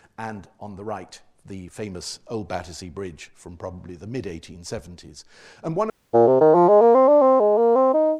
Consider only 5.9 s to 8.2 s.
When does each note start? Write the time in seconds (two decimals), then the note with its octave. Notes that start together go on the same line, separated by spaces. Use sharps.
6.14 A#2
6.27 C3
6.41 D#3
6.55 F3
6.68 G#3
6.81 A#3
6.95 C4
7.08 D4
7.22 C4
7.40 G#3
7.58 A#3
7.76 C4
7.94 D#4